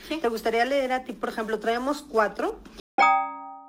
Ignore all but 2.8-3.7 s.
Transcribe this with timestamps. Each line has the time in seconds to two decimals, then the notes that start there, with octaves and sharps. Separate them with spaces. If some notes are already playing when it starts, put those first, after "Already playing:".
2.98 C#4 D5 G5 A#5 D#6